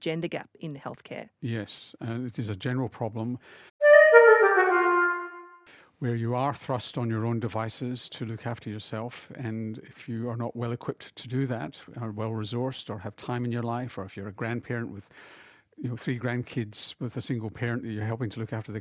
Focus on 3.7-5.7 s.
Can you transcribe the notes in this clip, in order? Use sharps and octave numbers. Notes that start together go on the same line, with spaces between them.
D5
D#5
A#4
A4
G4
F#4
F4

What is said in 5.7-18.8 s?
where you are thrust on your own devices to look after yourself. And if you are not well equipped to do that, are well resourced, or have time in your life, or if you're a grandparent with you know, three grandkids with a single parent that you're helping to look after the